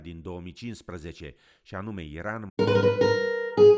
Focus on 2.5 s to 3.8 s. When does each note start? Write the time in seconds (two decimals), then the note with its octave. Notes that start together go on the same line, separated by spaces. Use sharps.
2.59 A#4
2.67 B4
2.75 A#4
2.83 B4
3.01 A#4
3.57 G#4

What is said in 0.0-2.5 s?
din 2015, și anume Iran,